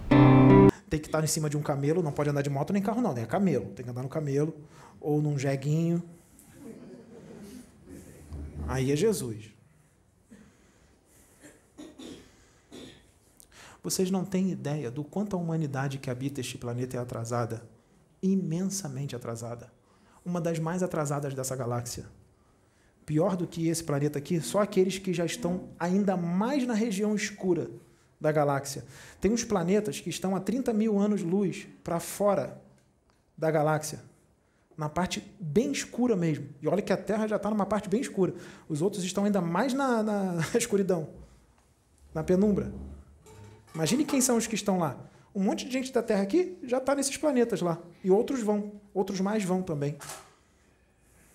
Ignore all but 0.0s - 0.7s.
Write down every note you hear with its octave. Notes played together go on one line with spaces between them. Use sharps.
C3 D4
G3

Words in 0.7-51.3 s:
tem que estar em cima de um camelo, não pode andar de moto nem carro não, né? É camelo, tem que andar no camelo ou num jeguinho. Aí é Jesus. Vocês não têm ideia do quanto a humanidade que habita este planeta é atrasada imensamente atrasada. Uma das mais atrasadas dessa galáxia. Pior do que esse planeta aqui, só aqueles que já estão ainda mais na região escura da galáxia. Tem uns planetas que estão a 30 mil anos-luz para fora da galáxia, na parte bem escura mesmo. E olha que a Terra já está numa parte bem escura. Os outros estão ainda mais na, na escuridão, na penumbra. Imagine quem são os que estão lá. Um monte de gente da Terra aqui já está nesses planetas lá. E outros vão. Outros mais vão também.